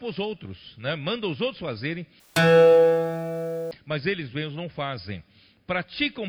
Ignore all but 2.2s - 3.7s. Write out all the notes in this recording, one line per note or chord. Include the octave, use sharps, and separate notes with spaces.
E3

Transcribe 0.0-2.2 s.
para os outros, né? mandam os outros fazerem,